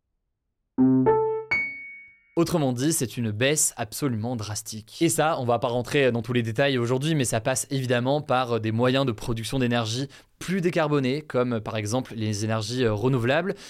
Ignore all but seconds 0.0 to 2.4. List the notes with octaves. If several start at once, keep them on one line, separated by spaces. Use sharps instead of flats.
C3
A4
C#7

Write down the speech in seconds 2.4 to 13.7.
Autrement dit, c'est une baisse absolument drastique. Et ça, on va pas rentrer dans tous les détails aujourd'hui, mais ça passe évidemment par des moyens de production d'énergie plus décarbonés, comme par exemple les énergies euh, renouvelables,